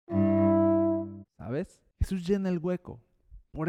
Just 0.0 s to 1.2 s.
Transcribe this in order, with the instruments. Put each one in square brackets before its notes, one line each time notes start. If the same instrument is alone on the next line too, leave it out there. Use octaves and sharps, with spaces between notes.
[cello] G2 [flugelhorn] E4